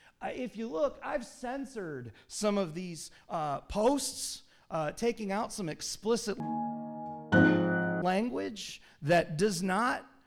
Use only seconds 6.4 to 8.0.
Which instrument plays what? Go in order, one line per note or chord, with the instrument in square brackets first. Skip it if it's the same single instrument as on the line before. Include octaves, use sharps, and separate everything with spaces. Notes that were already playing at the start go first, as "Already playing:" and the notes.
Already playing: [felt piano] D#3 A#3 G#5
G#2 F3 C4 F#6